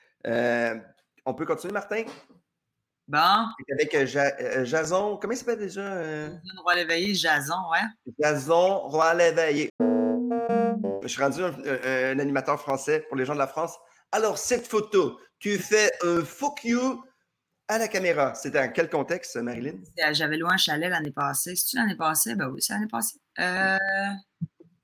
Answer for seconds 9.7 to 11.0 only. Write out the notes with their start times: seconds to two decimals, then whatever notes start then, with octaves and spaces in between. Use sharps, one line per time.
9.80 A2 B3 A#4
10.31 A#3
10.49 G3 A3 A#3
10.83 G2